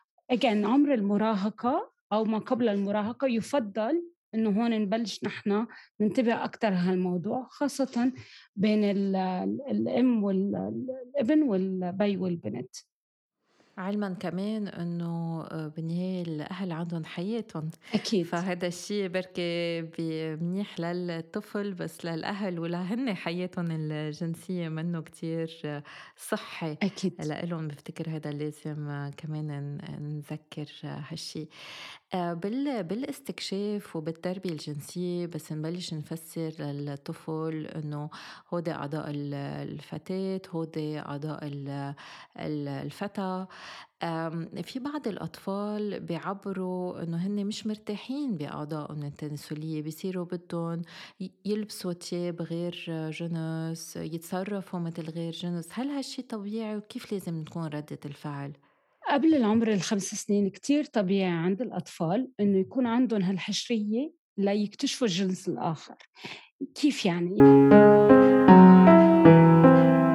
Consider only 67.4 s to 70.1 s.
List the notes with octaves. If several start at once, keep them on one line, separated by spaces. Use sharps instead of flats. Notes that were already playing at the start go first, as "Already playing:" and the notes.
Already playing: C#3
G#3
C4
F#3
E4
E3
C4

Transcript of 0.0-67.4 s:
again عمر المراهقة أو ما قبل المراهقة يفضل إنه هون نبلش نحن ننتبه أكثر هالموضوع خاصة بين الأم والابن والبي والبنت. علما كمان إنه آه، بالنهايه الأهل عندهم حياتهم. أكيد. فهذا الشيء بركي منيح للطفل بس للأهل ولهن حياتهم الجنسية منه كتير صحي. أكيد. لهم بفتكر هذا لازم آه، كمان نذكر هالشيء. آه، بال بالاستكشاف وبالتربية الجنسية بس نبلش نفسر للطفل إنه هودي أعضاء الفتاة هودي أعضاء الفتى. في بعض الأطفال بيعبروا إنه هن مش مرتاحين بأعضائهم التناسلية بيصيروا بدهم يلبسوا تياب غير جنس يتصرفوا مثل غير جنس هل هالشي طبيعي وكيف لازم تكون ردة الفعل؟ قبل العمر الخمس سنين كتير طبيعي عند الأطفال إنه يكون عندهم هالحشرية ليكتشفوا الجنس الآخر كيف يعني؟